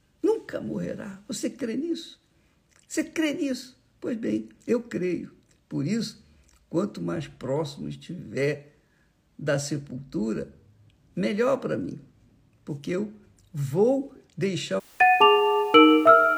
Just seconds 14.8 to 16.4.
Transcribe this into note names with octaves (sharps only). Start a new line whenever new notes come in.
F#5 A6 D#7
G#4 A5 D6 F7
D#4 A#4 E6 D7 F#7
E5 E6 F6